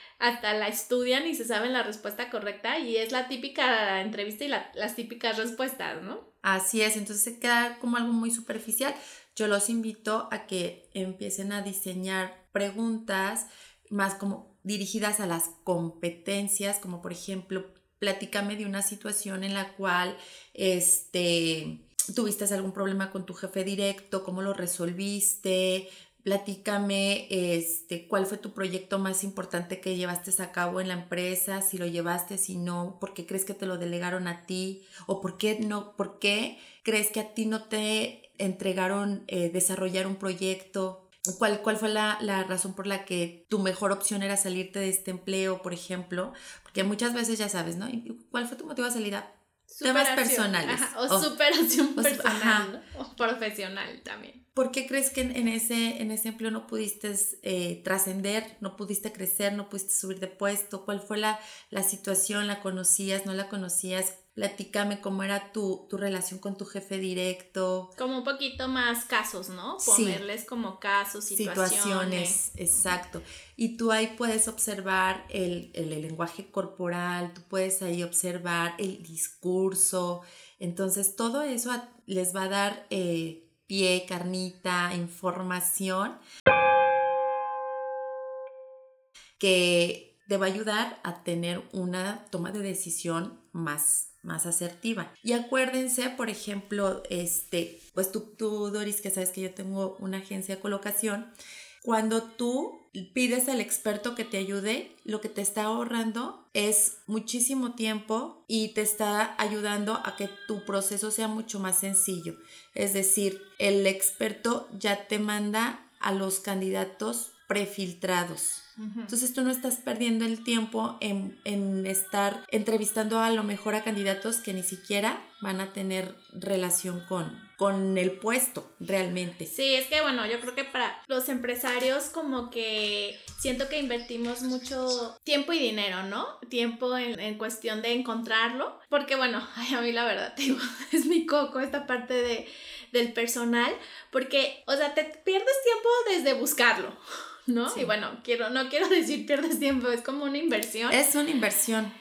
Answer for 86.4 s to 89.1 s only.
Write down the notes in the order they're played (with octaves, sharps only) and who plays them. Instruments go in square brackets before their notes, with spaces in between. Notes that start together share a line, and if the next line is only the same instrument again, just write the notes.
[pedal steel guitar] C5 G#5 D6